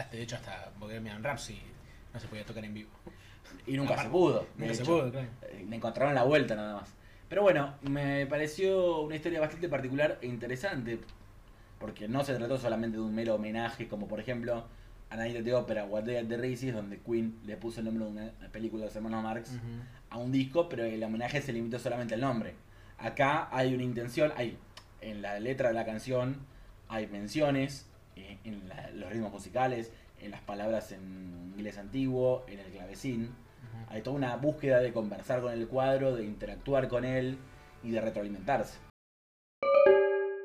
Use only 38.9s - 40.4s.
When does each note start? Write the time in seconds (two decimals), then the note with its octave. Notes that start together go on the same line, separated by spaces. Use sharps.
39.63 C#5
39.74 D5
39.86 G4